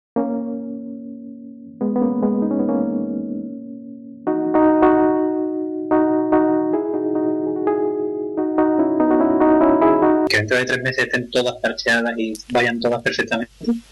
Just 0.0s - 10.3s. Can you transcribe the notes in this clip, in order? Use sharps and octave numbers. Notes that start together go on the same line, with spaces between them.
A#3 C#4
G#3 B3
B3
A#3 C#4
G#3 B3
D#4
C#4
B3
A#3 C#4
D#4 F#4
D#4 F#4
D#4 F#4
D#4 F#4
D#4 F#4
E4 G#4
D#4 F#4
D#4 F#4
G#4
F#4
E4 G#4
D#4 F#4
D#4 F#4
C#4 E4
B3 D#4
F#4
C#4 E4
D#4 F#4
C#4 E4
E4 G#4
D#4 F#4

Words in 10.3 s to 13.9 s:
que dentro de tres meses estén todas parcheadas y vayan todas perfectamente.